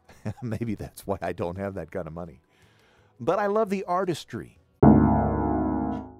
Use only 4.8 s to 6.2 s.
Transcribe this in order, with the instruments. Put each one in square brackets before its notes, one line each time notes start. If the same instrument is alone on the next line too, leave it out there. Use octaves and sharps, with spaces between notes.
[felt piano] G#1 D2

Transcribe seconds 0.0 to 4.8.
Maybe that's why I don't have that kind of money. But I love the artistry,